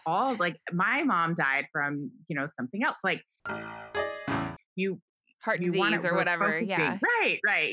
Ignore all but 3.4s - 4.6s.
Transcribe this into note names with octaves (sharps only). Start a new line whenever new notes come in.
A1 F6
G#4 D5 D#5
E2 A2 C#3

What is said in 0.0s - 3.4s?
all like my mom died from you know something else. Like